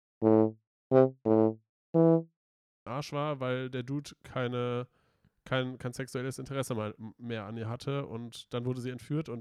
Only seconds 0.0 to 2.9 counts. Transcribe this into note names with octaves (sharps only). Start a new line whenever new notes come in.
A2
C3
A2
E3